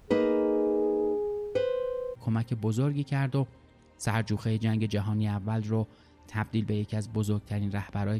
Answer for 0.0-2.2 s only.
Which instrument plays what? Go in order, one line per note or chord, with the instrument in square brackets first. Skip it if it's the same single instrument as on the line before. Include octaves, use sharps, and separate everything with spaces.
[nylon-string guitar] A#3 D#4 B4 [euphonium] G#4
[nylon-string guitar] B4 C5